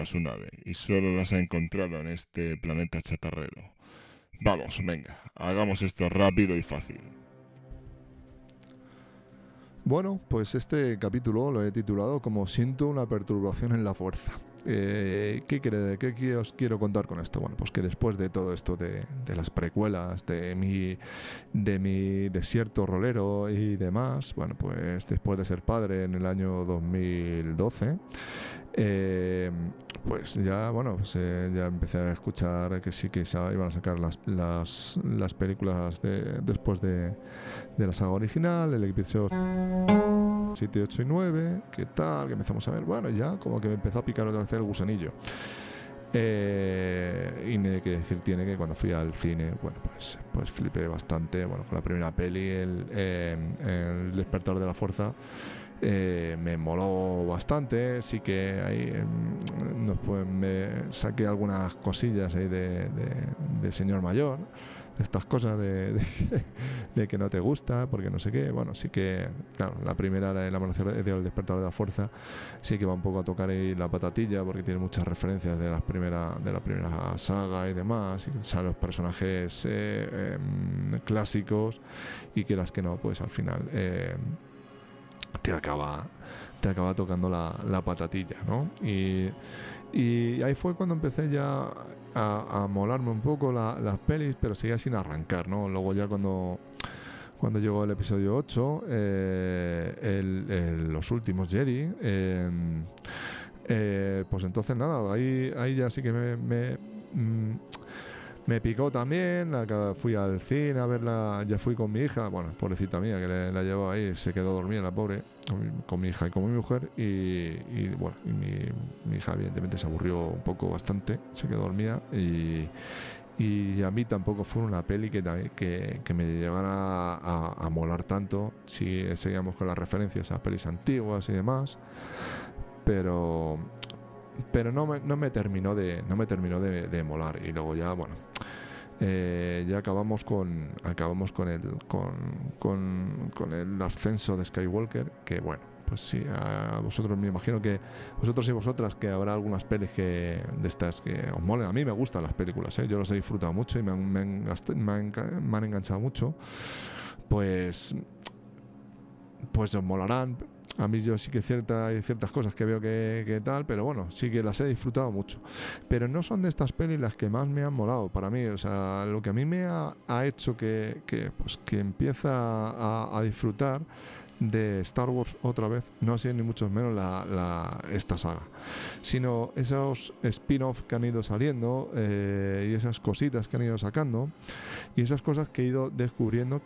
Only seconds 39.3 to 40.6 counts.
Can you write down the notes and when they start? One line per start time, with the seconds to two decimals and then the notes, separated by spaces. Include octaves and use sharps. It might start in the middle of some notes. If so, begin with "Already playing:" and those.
Already playing: F#3
39.88 G#3